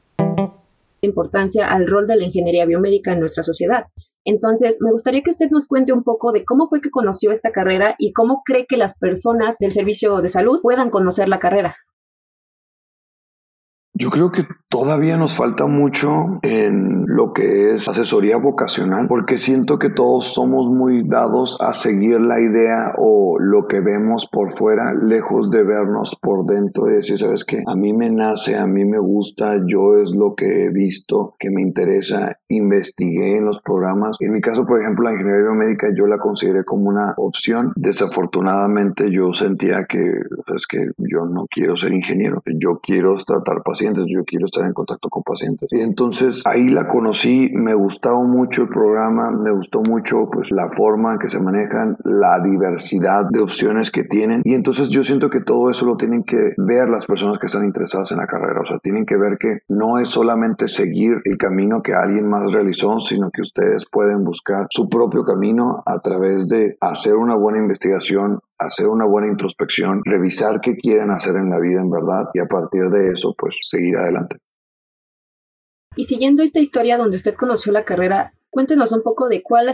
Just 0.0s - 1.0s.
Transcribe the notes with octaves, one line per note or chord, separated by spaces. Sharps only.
E3 G3
G3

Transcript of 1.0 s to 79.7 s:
importancia al rol de la ingeniería biomédica en nuestra sociedad. Entonces, me gustaría que usted nos cuente un poco de cómo fue que conoció esta carrera y cómo cree que las personas del servicio de salud puedan conocer la carrera. Yo creo que todavía nos falta mucho en lo que es asesoría vocacional, porque siento que todos somos muy dados a seguir la idea o lo que vemos por fuera, lejos de vernos por dentro y decir, sabes qué, a mí me nace, a mí me gusta, yo es lo que he visto, que me interesa, investigué en los programas. En mi caso, por ejemplo, la ingeniería biomédica yo la consideré como una opción. Desafortunadamente yo sentía que, es que yo no quiero ser ingeniero, yo quiero tratar pacientes yo quiero estar en contacto con pacientes. Y entonces ahí la conocí, me gustaba mucho el programa, me gustó mucho pues la forma en que se manejan, la diversidad de opciones que tienen. Y entonces yo siento que todo eso lo tienen que ver las personas que están interesadas en la carrera. O sea, tienen que ver que no es solamente seguir el camino que alguien más realizó, sino que ustedes pueden buscar su propio camino a través de hacer una buena investigación, hacer una buena introspección, revisar qué quieren hacer en la vida en verdad y a partir de eso pues seguir adelante. Y siguiendo esta historia donde usted conoció la carrera, cuéntenos un poco de cuál ha